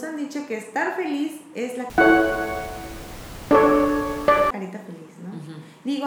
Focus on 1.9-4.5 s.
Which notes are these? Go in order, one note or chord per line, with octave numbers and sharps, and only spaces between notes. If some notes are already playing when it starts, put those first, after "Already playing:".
E4 A4 C#5 F#5
D4 A4 C#5 D5
D5